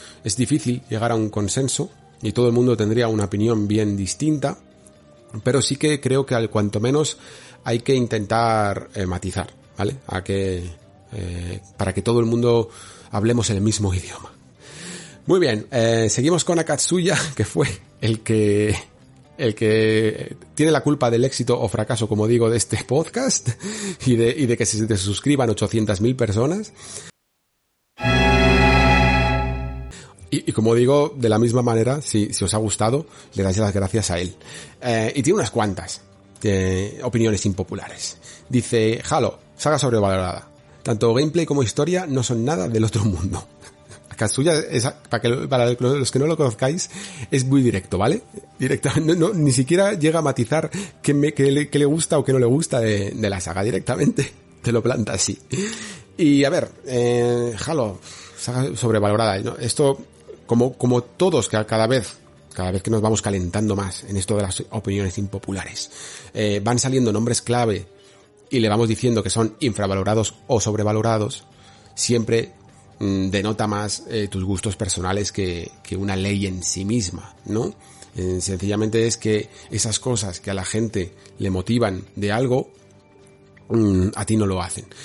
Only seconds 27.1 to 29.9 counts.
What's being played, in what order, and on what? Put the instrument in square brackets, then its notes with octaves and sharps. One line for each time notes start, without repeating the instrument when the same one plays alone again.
[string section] B1 C3 F#3 E5 G#5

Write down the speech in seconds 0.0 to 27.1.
es difícil llegar a un consenso y todo el mundo tendría una opinión bien distinta, pero sí que creo que al cuanto menos hay que intentar eh, matizar, ¿vale? A que, eh, para que todo el mundo hablemos el mismo idioma. Muy bien, eh, seguimos con Akatsuya, que fue el que el que tiene la culpa del éxito o fracaso, como digo, de este podcast y de, que se, se suscriban 800.000 personas.